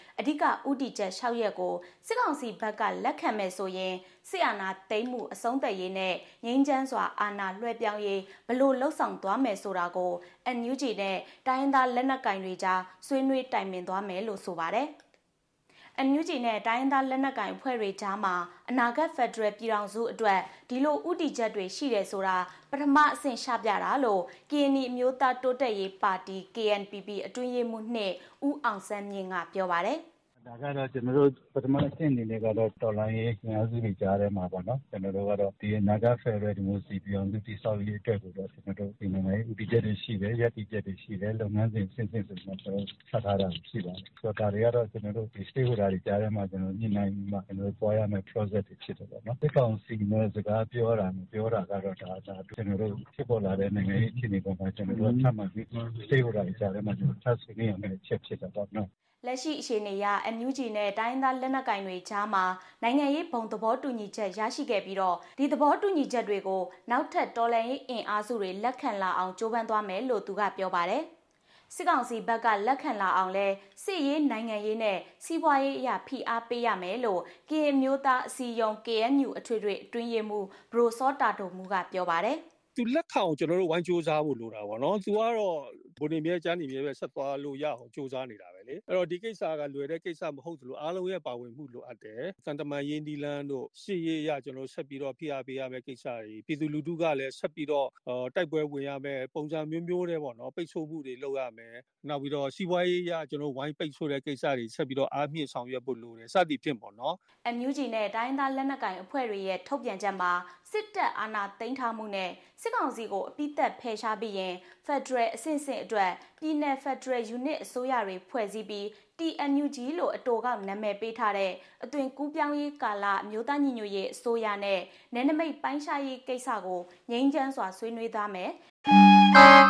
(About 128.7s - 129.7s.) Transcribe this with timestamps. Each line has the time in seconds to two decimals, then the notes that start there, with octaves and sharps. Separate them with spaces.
128.87 G3 D4 G#5
129.35 C#4 D4 G#5 B5 C6 D#6 E6 G6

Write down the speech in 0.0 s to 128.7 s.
အဓိကဥတီချက်6ရက်ကို စစ်ကောင်စီဘက်ကလက်ခံမဲ့ဆိုရင်စစ်အာဏာသိမ်းမှုအဆုံးသတ်ရေးနဲ့ငြိမ်းချမ်းစွာအာဏာလွှဲပြောင်းရေးဘလို့လှုပ်ဆောင်သွားမယ်ဆိုတာကို NUG နဲ့တိုင်းရင်းသားလက်နက်ကင်တွေကြားဆွေးနွေးတိုင်ပင်သွားမယ်လို့ဆိုပါတယ်။ အန်ယူဂျီနဲ့တိုင်းသားလက်နက်ကိုင်အဖွဲ့တွေကြားမှာအနာဂတ်ဖက်ဒရယ်ပြည်ထောင်စုအတွက်ဒီလိုဥတီချက်တွေရှိတယ်ဆိုတာ ပထမအဆင့်ရှပြတာလို့ KNI အမျိုးသားတိုးတက်ရေးပါတီ KNPP အတွင်းရေးမှူးနှစ် ဦးအောင်စန်းမြင့်ကပြောပါတယ်။ဒါကတော့ ကျနော်တို့ ပထမအဆင့်အနေနဲ့ကတော့ တော်လှန်ရေးအင်အားစုတွေကြားထဲမှာပေါ့နော် ကျနော်တို့ကတော့ ဒီအနာဂတ် ဖက်ဒရယ်ဒီမိုကရေစီပြည်ထောင်စု တည်ဆောက်ရေးအတွက်ကိုတော့ ကျနော်တို့ဒီနိုင်ငံရေးဦးတည်ချက်တွေရှိတယ် ရပ်တည်ချက်တွေရှိတယ် လုပ်ငန်းစဉ်အဆင့်ဆင့်ဆိုပြီးတော့ကျနော်တို့ ချထားတာရှိပါတယ် ဆိုတော့ ဒါတွေကတော့ ကျနော်တို့ဒီ stakeholder တွေကြားထဲမှာ ကျနော်တို့ ညှိနှိုင်းပြီးမှကျနော်တို့သွားရမယ့် process တွေဖြစ်တယ်ပေါ့နော် စစ်ကောင်စီနဲ့ စကားပြောတာ မပြောတာကတော့ ဒါဒါကျနော်တို့ ဖြစ်ပေါ်လာတဲ့ နိုင်ငံရေးအခြေအနေပေါ်မှာ ကျနော်တို့ထပ်မံပြီး stakeholder တွေကြားထဲမှာကျနော်တို့ထပ်ဆွေးနွေးရမယ့်အချက် ဖြစ်တယ်ပေါ့နော် လက်ရှိအခြေအနေအရ NUG နဲ့တိုင်းသားလက်နက်ကိုင်တွေကြားမှာ နိုင်ငံရေးဘုံသဘောတူညီချက်ရရှိခဲ့ပြီးတော့ဒီသဘောတူညီချက်တွေကိုနောက်ထပ်တော်လှန်ရေးအင်အားစုတွေလက်ခံလာအောင်ကြိုးပမ်းသွားမယ်လို့သူကပြောပါတယ်။စစ်ကောင်စီဘက်ကလက်ခံလာအောင်လဲ စစ်ရေးနိုင်ငံရေးနဲ့စီးပွားရေးအရာဖိအားပေးရမယ်လို့ KN မျိုးသားအစည်းအရုံး KNU အထွေထွေအတွင်းရေးမှူးဘရိုစောတာတိုမူကပြောပါတယ်။ သူလက်ခံအောင်ကျွန်တော်တို့ဝိုင်းစူးစမ်းဖို့လိုတာပေါ့နော်သူကတော့ဘုံနေမြဲချမ်းနေမြဲပဲဆက်သွားလို့ရအောင်စူးစမ်းနေတာပဲ လေအဲ့တော့ဒီကိစ္စကလွယ်တဲ့ကိစ္စမဟုတ်သလိုအားလုံးရဲ့ပါဝင်မှုလိုအပ်တယ်စန်တမန်ရင်းဒီလန်တို့ရှေ့ရေးရကျွန်တော်ဆက်ပြီးတော့ဖိအားပေးရမယ့်ကိစ္စတွေပြည်သူလူထုကလည်းဆက်ပြီးတော့တိုက်ပွဲဝင်ရမယ့်ပုံစံမျိုးမျိုးတွေပေါ့နော်ပိတ်ဆို့မှုတွေလုပ်ရမယ်နောက်ပြီးတော့စီးပွားရေးရကျွန်တော်ဝိုင်းပိတ်ဆို့တဲ့ကိစ္စတွေဆက်ပြီးတော့အားမြင့်ဆောင်ရွက်ဖို့လိုတယ်စသည်ဖြင့်ပေါ့နော် NUG နဲ့တိုင်းသားလက်နက်ကိုင်အဖွဲ့တွေရဲ့ထုတ်ပြန်ချက်မှာ စစ်တပ်အာဏာသိမ်းထားမှုနဲ့စစ်ကောင်စီကိုအပိသက်ဖယ်ရှားပြီးရင် Federal အဆင့်ဆင့်အတွက်ပြည်내 Federal Unit အစိုးရတွေဖွဲ့စည်းပြီး TNUG လို့အတော်ကနာမည်ပေးထားတဲ့ အသွင်ကူးပြောင်းရေးကာလအမျိုးသားညီညွတ်ရေးအစိုးရနဲ့နယ်နိမိတ်ပိုင်းခြားရေးကိစ္စကိုငြိမ်းချမ်းစွာဆွေးနွေးသားမယ်